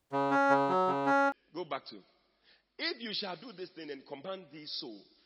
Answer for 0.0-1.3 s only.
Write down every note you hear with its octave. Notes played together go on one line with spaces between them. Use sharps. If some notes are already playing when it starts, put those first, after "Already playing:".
C#3
C#4
C#3
F#3
C#3
C#4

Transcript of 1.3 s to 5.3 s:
Go back to. If you shall do this thing and command thee so,